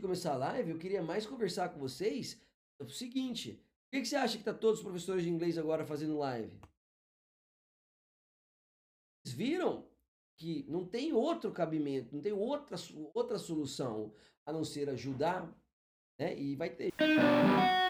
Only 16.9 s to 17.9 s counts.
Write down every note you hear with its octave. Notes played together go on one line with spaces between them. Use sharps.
D#4
B2 D4
E2 G3
F#4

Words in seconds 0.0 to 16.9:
começar a live, eu queria mais conversar com vocês o seguinte: que, que você acha que tá todos os professores de inglês agora fazendo live? Vocês viram que não tem outro cabimento, não tem outra, outra solução a não ser ajudar, né? E vai ter